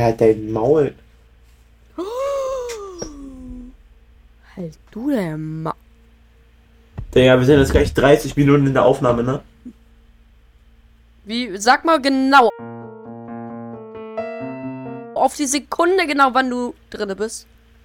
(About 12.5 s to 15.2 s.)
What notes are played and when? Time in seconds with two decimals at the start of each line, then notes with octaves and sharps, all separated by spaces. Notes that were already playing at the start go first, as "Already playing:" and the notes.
Already playing: A#4
12.59 A#2
12.82 A3
13.05 A#2
13.28 A#2
13.50 A#2
13.73 A3
13.95 A3
14.17 A#3 E5
14.40 C3
14.63 C3
14.85 A#3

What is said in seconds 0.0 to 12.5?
halt dein Maul. Halt du der Ma. Digga, wir sind jetzt gleich 30 Minuten in der Aufnahme, ne? Wie, sag mal genau,